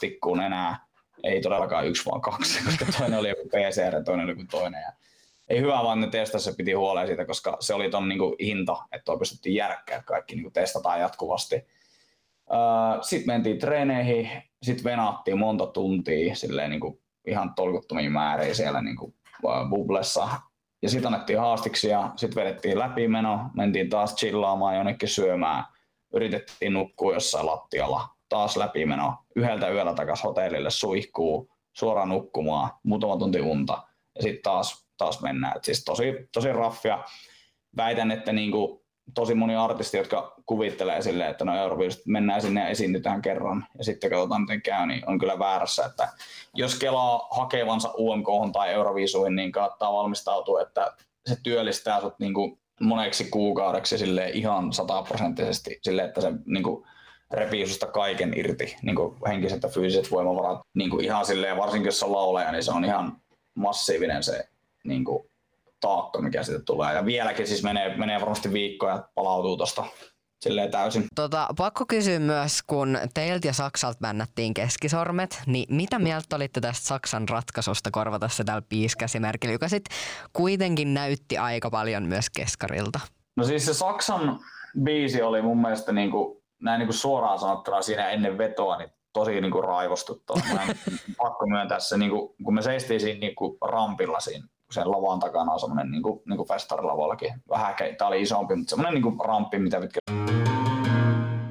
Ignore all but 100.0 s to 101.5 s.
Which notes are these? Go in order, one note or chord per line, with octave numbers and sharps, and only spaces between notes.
G#2
A#2
C3
C3
A#2 D#3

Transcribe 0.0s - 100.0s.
tikkuun enää. Ei todellakaan yksi, vaan kaksi, koska toinen oli joku PCR ja toinen oli joku toinen. Ja ei hyvä, vaan ne testassa piti huoleen siitä, koska se oli ton niinku hinta, että on pystyttiin järkkää, kaikki niinku testataan jatkuvasti. Uh, sitten mentiin treeneihin, sitten venattiin monta tuntia silleen niinku ihan tolkuttomia määriä siellä niinku, bublessa. ja sitten annettiin haastiksi ja sitten vedettiin läpimeno, mentiin taas chillaamaan jonnekin syömään, yritettiin nukkua jossain lattialla, taas läpimeno, yhdeltä yöllä takas hotellille suihkuu, suoraan nukkumaan, muutama tunti unta ja sitten taas, taas mennään. Et siis tosi, tosi raffia. Väitän, että niinku tosi moni artisti, jotka kuvittelee silleen, että no Euroviisut mennään sinne ja esiinnytään kerran ja sitten katsotaan miten käy, niin on kyllä väärässä, että jos kelaa hakevansa UMK tai Euroviisuihin, niin kannattaa valmistautua, että se työllistää sut niin kuin moneksi kuukaudeksi sille ihan sataprosenttisesti sille, että se niin kuin repii kaiken irti, niin kuin henkiset ja fyysiset voimavarat. Niin kuin ihan silleen, varsinkin jos on lauleja, niin se on ihan massiivinen se niin kuin taakka, mikä siitä tulee. Ja vieläkin siis menee, menee varmasti viikkoja, että palautuu tuosta silleen täysin. Tota, pakko kysyä myös, kun teiltä ja Saksalta bännättiin keskisormet, niin mitä mieltä olitte tästä Saksan ratkaisusta korvata se tällä piiskäsimerkillä, joka sitten kuitenkin näytti aika paljon myös keskarilta? No siis se Saksan biisi oli mun mielestä niinku, näin niinku suoraan sanottuna siinä ennen vetoa, niin tosi niinku raivostuttava. pakko myöntää se, niinku, kun me seistiin siinä niinku rampilla siinä sen lavan takana on semmoinen niin kuin, niin kuin festarilavallakin. Vähän, tämä oli isompi, mutta semmoinen niin kuin ramppi, mitä mitkä